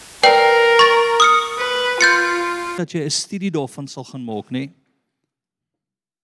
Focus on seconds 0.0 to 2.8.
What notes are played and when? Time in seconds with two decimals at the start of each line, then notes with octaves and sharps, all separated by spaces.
0.23 A#4 B4 D5 G5
0.79 C#6 A6
1.20 D#6 F6 C#7
1.58 B4
2.01 F4 G6 A6 C#7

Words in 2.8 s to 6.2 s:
dat jy 'n studie daarvan sal gaan maak, nê?